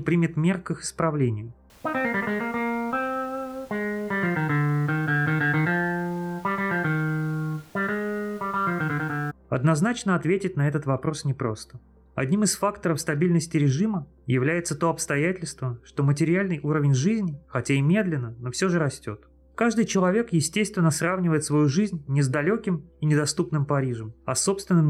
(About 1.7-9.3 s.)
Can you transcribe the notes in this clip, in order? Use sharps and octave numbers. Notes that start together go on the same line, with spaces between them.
D#4
C4
A#3
G3
A#3
G#3
A#3
A#3
C4
G#3
G3
F3
D#3
D3
D#3
D3
D#3
D3
D#3
F3
G3
G3
F3
D#3
G3
G#3
G3
G3
F3
D#3
D3
D#3
D3